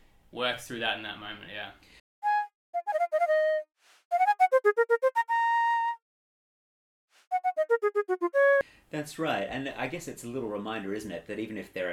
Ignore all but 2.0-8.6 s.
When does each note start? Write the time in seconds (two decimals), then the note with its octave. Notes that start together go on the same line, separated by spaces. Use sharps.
2.24 G#5
2.74 F5
2.87 G#5
2.93 D#5
2.99 F5
3.12 D#5
3.20 F5
3.28 D#5
4.12 F5
4.19 F#5
4.26 G#5
4.40 F#5
4.52 C5
4.65 G#4
4.77 A#4
4.90 A#4
5.03 C5
5.16 A#5
5.29 A#5
7.31 F#5
7.44 F#5
7.57 D#5
7.70 A#4
7.82 G#4
7.95 G#4
8.08 F#4
8.21 F4
8.34 C#5